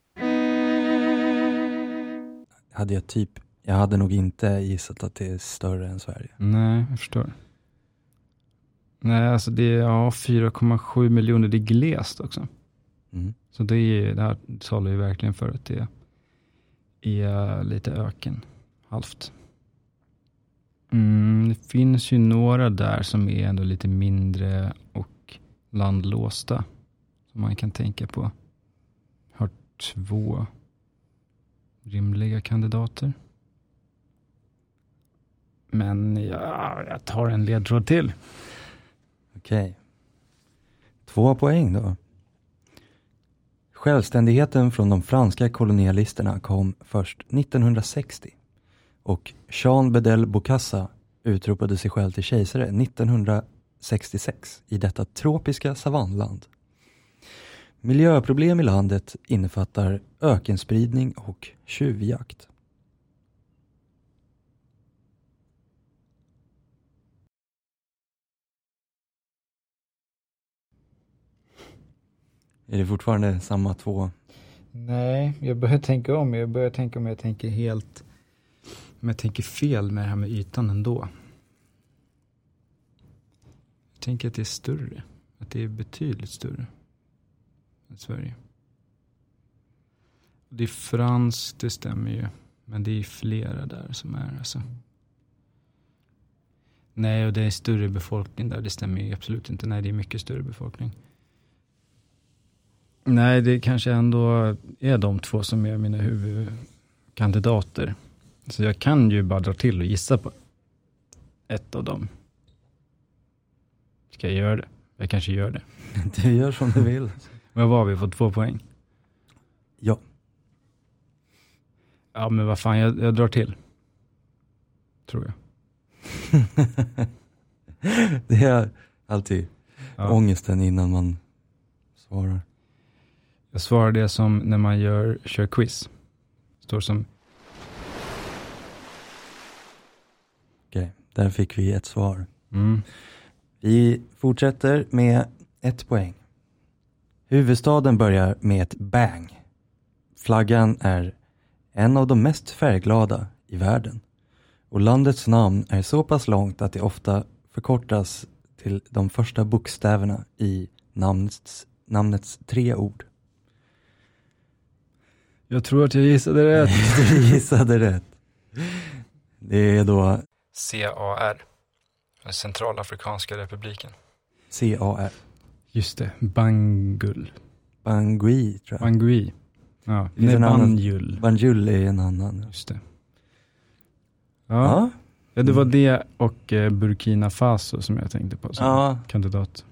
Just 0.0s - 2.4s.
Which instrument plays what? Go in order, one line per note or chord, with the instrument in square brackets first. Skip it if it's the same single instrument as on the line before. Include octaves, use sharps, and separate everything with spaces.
[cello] B3 D#4